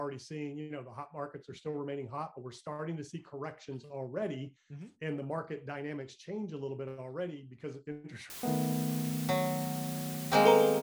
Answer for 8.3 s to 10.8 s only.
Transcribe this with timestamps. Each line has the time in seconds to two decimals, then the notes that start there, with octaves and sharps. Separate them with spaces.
8.43 D#3 A3 B3
9.29 F#3
10.32 G#3 A#3 C4
10.45 A4 B4 A#5